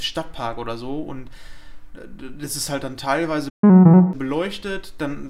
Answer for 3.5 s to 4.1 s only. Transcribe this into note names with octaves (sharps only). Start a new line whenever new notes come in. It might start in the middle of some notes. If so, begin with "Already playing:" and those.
G#3
F#3
E3
F#3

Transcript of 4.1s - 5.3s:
beleuchtet, dann,